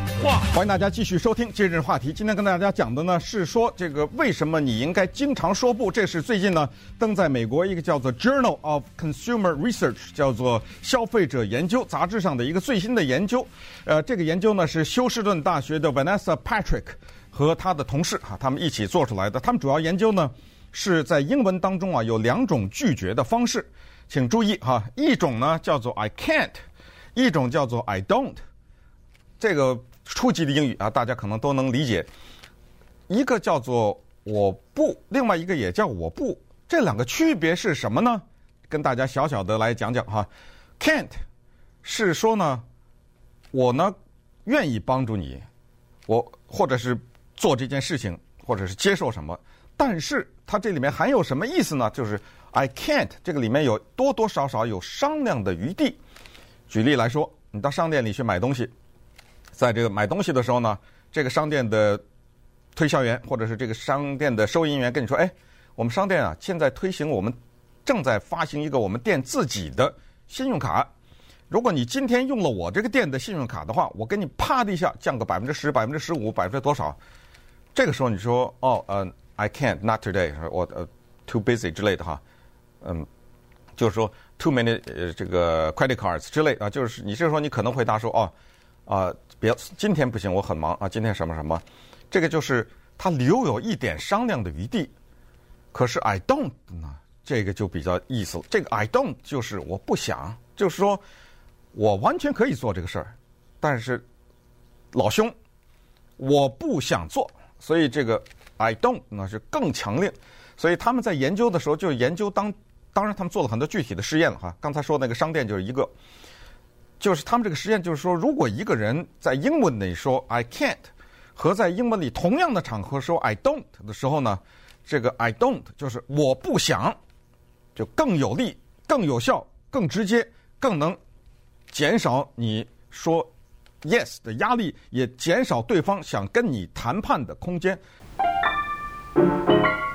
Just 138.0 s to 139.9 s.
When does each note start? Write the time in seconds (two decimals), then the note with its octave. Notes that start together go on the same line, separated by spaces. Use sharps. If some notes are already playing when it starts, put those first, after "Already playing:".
138.19 F5 G5
138.43 D6 A6
139.16 D3 F3 F#3 D4
139.47 G#2 C#3 F3 C#4 D#5 F#7
139.64 C#6 F6 B6 C7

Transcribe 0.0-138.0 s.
话，欢迎大家继续收听今日话题。今天跟大家讲的呢是说，这个为什么你应该经常说不？这是最近呢 登在美国一个叫做《Journal of Consumer Research》叫做消费者研究杂志上的一个最新的研究。呃，这个研究呢是休斯顿大学的 Vanessa Patrick 和他的同事啊，他们一起做出来的。他们主要研究呢是在英文当中啊有两种拒绝的方式，请注意哈，一种呢叫做 I can't，一种叫做 I don't。这个初级的英语啊，大家可能都能理解。一个叫做“我不”，另外一个也叫“我不”。这两个区别是什么呢？跟大家小小的来讲讲哈。Can't 是说呢，我呢愿意帮助你，我或者是做这件事情，或者是接受什么，但是它这里面还有什么意思呢？就是 I can't 这个里面有多多少少有商量的余地。举例来说，你到商店里去买东西。在这个买东西的时候呢，这个商店的推销员或者是这个商店的收银员跟你说：“哎，我们商店啊，现在推行，我们正在发行一个我们店自己的信用卡。如果你今天用了我这个店的信用卡的话，我给你啪的一下降个百分之十、百分之十五、百分之多少？这个时候你说哦，呃，I can't, not today，我呃，too busy 之类的哈，嗯，就是说 too many 呃这个 credit cards 之类啊，就是你这时候你可能回答说哦，啊。”别，今天不行，我很忙啊。今天什么什么，这个就是他留有一点商量的余地。可是 I don't 呢，这个就比较意思。这个 I don't 就是我不想，就是说 我完全可以做这个事儿，但是老兄我不想做，所以这个 I don't 呢是更强烈。所以他们在研究的时候就研究当，当然他们做了很多具体的试验了哈。刚才说那个商店就是一个。就是他们这个实验，就是说，如果一个人在英文里说 "I can't"，和在英文里同样的场合说 "I don't" 的时候呢，这个 "I don't" 就是我不想，就更有力、更有效、更直接、更能减少你说 "yes" 的压力，也减少对方想跟你谈判的空间